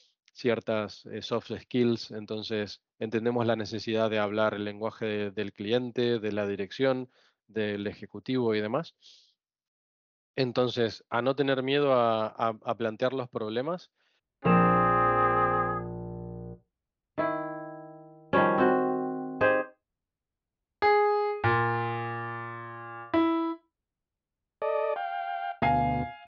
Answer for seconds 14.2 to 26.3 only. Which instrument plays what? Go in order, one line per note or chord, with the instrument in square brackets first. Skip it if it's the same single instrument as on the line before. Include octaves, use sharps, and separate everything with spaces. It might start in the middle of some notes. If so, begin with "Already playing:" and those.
[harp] A#1 A#4 E7 [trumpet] C4 [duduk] G#4
[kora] D#3 E4
D#3 F3 G3 C#4
C4 F#4
D#4 G4 G#4 C5
[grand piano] G#4
A#2
E4
[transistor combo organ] A4 D5 D#5
F5 G5
[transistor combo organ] D2 B2 [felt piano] F5 G#5 C7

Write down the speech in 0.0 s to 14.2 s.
ciertas soft skills, entonces entendemos la necesidad de hablar el lenguaje de- del cliente, de la dirección, del ejecutivo y demás. Entonces, a no tener miedo a, plantear los problemas